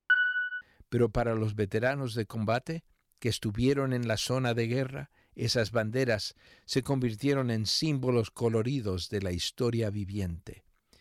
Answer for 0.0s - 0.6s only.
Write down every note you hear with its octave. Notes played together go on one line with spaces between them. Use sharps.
F#6